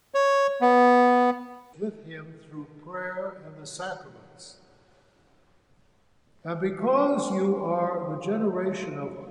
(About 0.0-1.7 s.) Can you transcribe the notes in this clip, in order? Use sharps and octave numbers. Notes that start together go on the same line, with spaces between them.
C#5
B3